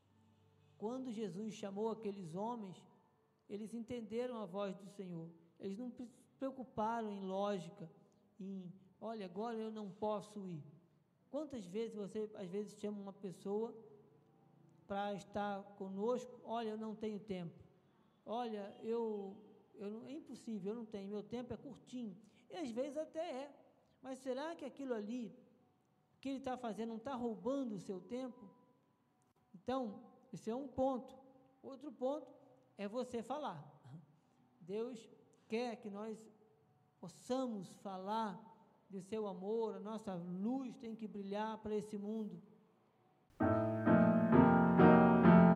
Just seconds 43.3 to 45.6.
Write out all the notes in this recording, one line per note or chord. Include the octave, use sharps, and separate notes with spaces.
A2 A3 D#4
A#2 F3 A3 D#4
F2 C3 F3 A#3
F2 C3 F#3 A#3 D#4
F2 C3 F3 A3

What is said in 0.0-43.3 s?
quando Jesus chamou aqueles homens, eles entenderam a voz do Senhor. Eles não se preocuparam em lógica, em, olha, agora eu não posso ir. Quantas vezes você, às vezes, chama uma pessoa para estar conosco, olha, eu não tenho tempo. Olha, eu, eu é impossível, eu não tenho, meu tempo é curtinho. E às vezes até é. Mas será que aquilo ali que ele está fazendo não está roubando o seu tempo? Então, esse é um ponto. Outro ponto é você falar. Deus quer que nós possamos falar de seu amor, a nossa luz tem que brilhar para esse mundo.